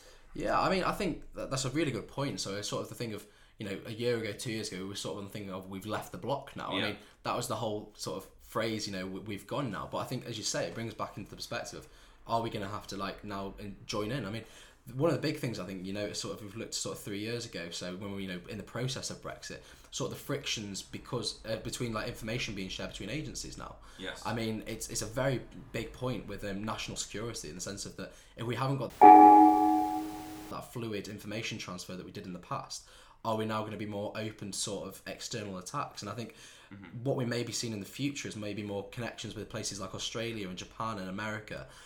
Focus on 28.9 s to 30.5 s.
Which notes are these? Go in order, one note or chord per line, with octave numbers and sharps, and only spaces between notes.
D#4 G#4 F#5 G#5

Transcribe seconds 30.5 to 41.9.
that fluid information transfer that we did in the past, are we now going to be more open to sort of external attacks? And I think what we may be seeing in the future is maybe more connections with places like Australia and Japan and America,